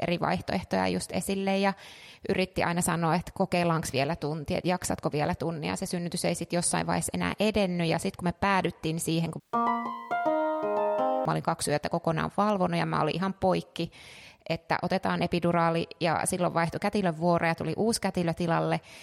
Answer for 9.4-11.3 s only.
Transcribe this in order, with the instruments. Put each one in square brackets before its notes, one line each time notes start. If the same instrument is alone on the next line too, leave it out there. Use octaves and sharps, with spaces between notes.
[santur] A#3
B5
C6
F5
D#4
G#3
A5
C4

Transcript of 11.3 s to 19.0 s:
mä olin kaksi yötä kokonaan valvonut ja mä olin ihan poikki, että otetaan epiduraali ja silloin vaihtui kätilön vuoro ja tuli uusi kätilö tilalle,